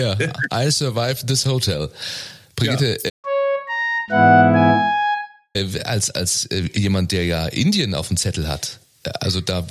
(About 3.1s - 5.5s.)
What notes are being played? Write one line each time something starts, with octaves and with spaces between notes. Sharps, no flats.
C#5
A#5
G#2 E3 B3 E4 F#5
G#5